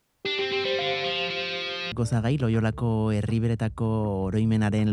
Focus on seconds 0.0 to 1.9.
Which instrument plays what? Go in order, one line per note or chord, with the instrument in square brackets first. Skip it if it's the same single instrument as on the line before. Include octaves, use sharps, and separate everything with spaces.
[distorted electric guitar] D4 [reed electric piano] G4
[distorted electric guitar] C4 [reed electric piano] G4
[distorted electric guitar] C4 [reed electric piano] G4
[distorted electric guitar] G3 [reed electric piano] C5
[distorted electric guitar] D3 [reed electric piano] F5
[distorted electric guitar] F3
F3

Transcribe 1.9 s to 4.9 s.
gozagai loiolako herriberetako oroimenaren